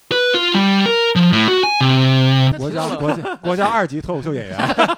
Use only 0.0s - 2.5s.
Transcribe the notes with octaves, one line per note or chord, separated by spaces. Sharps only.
B4
F4
G3
A#4
F3
A2
F#4
G#5
C3